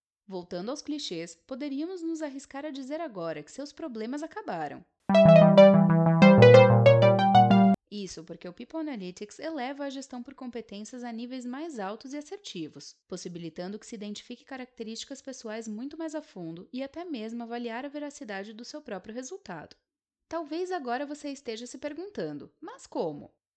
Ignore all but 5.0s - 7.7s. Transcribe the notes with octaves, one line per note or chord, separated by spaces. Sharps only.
G3
E5
E3 E5
D#5
G3
G3 D5
E3
E3
E3
G3 C5
A#2 B4
G3 C5
A#2
A#2 C#5
G3 D5
G3 G5
A#2 F#5
G3 F5